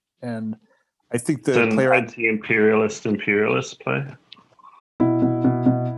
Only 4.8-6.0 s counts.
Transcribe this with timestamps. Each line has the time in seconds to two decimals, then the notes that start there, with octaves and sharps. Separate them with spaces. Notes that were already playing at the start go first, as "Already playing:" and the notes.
5.00 B2 E4
5.22 B2
5.45 B2
5.66 B2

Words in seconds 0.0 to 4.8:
And i think the it's an playwright anti-imperialist imperialist play.